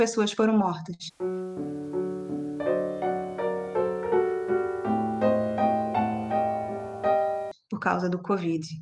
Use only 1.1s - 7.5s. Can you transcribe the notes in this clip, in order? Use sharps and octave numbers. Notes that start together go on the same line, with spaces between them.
F#3
D3
F#3
D3
D5
F#3 C5 D#5
F#3 D5 F#5
F#3 A#4 D5
F#3 A4 C5
A#4
G3 F#4 A4
G3 F#4
A2 G4
A2 C5 D#5
A2 D#5 G5
A2 F#5 A5
G3 D#5 G5
G3
G3 D#5 G5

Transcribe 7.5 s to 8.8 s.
por causa do Covid,